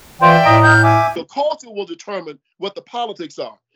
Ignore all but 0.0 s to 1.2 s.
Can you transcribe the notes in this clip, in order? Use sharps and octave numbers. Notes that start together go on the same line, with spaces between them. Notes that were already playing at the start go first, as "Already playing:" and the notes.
E3 F4 C5 D5 E5 G5
A2 D#5 A#5
F6 G6
E5 G#5 D6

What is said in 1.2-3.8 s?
your culture will determine what the politics are.